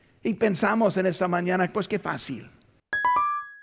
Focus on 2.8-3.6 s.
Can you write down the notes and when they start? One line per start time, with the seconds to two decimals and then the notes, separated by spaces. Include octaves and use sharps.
2.93 G#6
3.05 B5
3.16 D6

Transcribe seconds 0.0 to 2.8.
Y pensamos en esa mañana, pues qué fácil.